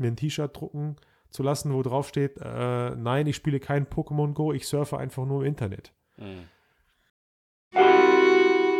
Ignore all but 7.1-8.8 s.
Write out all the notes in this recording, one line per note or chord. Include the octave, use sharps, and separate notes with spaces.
E4 F#4 G4 F5 F#5